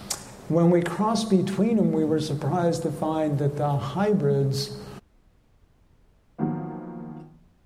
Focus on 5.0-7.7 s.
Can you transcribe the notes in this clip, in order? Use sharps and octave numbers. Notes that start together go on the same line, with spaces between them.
D#3 F3 F#3 A#3 B3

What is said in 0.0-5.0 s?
When we crossed between them, we were surprised to find that the hybrids